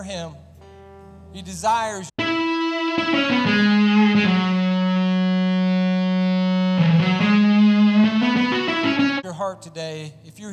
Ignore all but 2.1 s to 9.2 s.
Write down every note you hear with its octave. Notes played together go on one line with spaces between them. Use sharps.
E4
E4
C#4
B3
G#3
G#3
F#3
E3
F#3
G#3
A3
B3
B3
F#4
E4
C#4
C#4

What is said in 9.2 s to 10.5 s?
your heart today. If you're